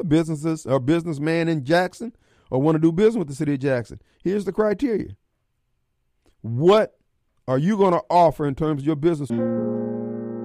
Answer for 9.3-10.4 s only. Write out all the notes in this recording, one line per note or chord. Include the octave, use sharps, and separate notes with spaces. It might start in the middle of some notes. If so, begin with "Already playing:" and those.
Already playing: A#2
C4
G#3